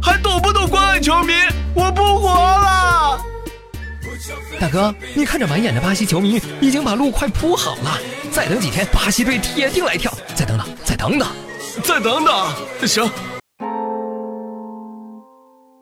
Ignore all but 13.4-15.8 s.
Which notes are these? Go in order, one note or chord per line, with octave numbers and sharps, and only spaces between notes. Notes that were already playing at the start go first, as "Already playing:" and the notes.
A3 C4 G#4 A4 F5 A#5